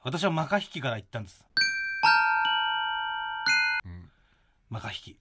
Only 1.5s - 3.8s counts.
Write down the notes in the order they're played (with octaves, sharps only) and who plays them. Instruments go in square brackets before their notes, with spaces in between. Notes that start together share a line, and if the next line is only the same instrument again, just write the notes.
[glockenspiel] G6 D7
A5 A#5 F6 G6
F#7
F#6 C7 D#7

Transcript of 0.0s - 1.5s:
私はマカ引きから行ったんです。